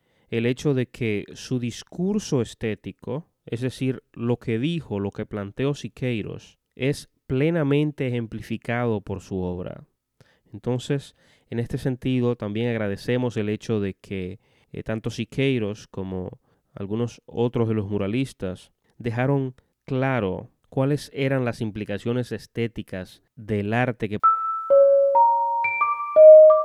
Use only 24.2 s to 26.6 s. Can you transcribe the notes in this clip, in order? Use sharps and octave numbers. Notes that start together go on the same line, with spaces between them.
E6
C#5
A#5
D7
D6
D#5
D6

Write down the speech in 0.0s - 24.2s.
el hecho de que su discurso estético, es decir, lo que dijo, lo que planteó Siqueiros, es plenamente ejemplificado por su obra. Entonces, en este sentido, también agradecemos el hecho de que eh, tanto Siqueiros como algunos otros de los muralistas dejaron claro cuáles eran las implicaciones estéticas del arte que